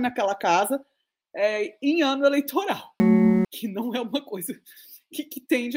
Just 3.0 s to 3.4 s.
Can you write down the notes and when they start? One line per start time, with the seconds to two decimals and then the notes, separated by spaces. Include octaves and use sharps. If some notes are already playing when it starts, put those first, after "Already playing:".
Already playing: F#3 A3